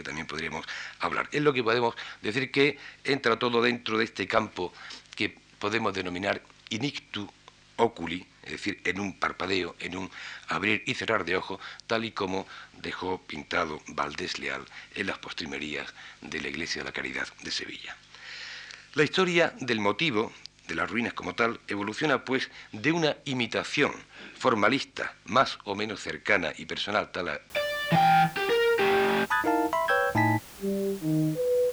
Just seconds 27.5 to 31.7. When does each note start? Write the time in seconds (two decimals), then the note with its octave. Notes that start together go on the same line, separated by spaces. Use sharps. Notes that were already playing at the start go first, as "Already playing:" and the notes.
27.56 D5
27.92 E3 G5
28.37 G4
28.49 A#4
28.79 A3 G4
29.30 A5 B5 D#6 F#6 G#6 A6
29.44 D#4 E4 A#4 F5 A5
29.73 E5 B5 C6
29.88 B4 C#5 G5 E6 G6 G#6
30.15 A2 D#4 G#5 A5 B6
30.61 G3
31.03 D#3
31.37 B4